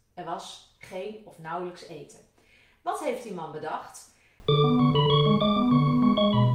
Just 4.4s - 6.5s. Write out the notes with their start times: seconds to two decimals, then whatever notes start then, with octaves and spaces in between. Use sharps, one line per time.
4.48 D3 D6
4.64 B3
4.79 D3 C#6
4.95 D3 B5
5.10 D3 C#6
5.25 G#3 C#6
5.41 G#3 D6
5.56 B3
5.71 D3 C#6
5.87 B3
6.02 G#3 C#6
6.17 G#3 C#6
6.33 B2 B5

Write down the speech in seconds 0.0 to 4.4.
Er was geen of nauwelijks eten. Wat heeft die man bedacht?